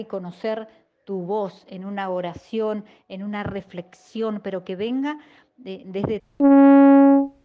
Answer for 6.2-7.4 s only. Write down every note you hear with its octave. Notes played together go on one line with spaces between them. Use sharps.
C#4